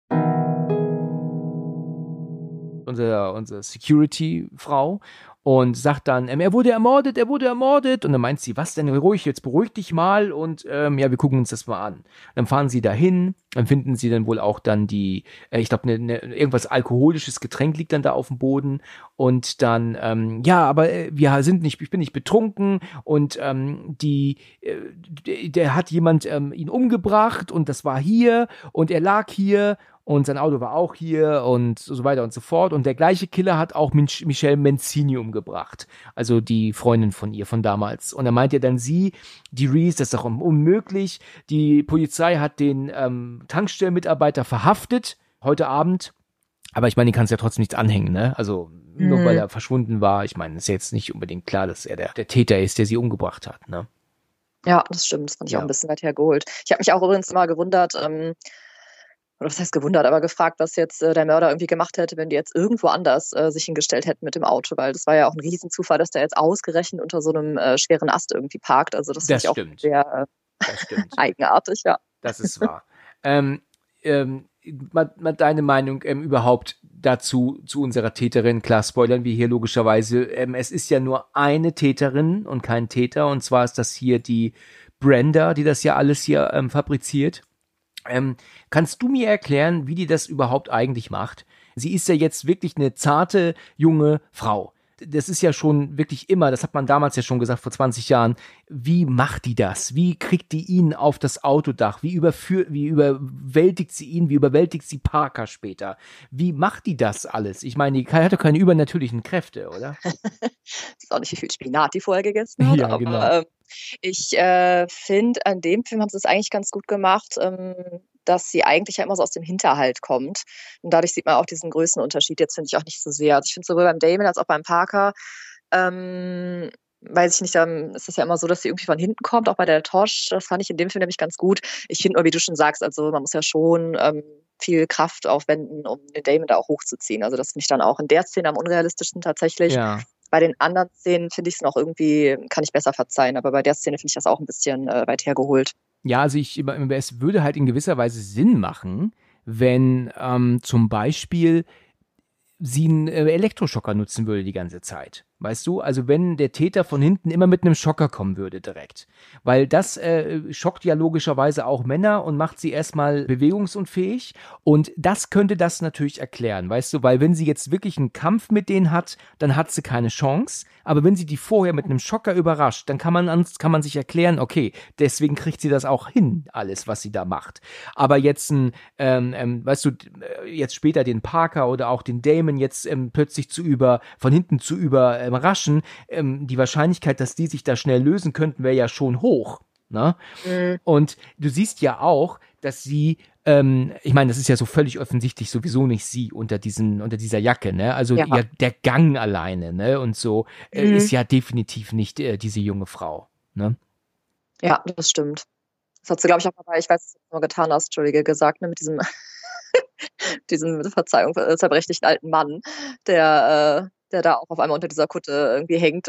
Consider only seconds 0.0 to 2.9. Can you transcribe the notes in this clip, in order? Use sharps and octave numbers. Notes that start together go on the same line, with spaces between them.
B2 D#3 E3 D#4
G#4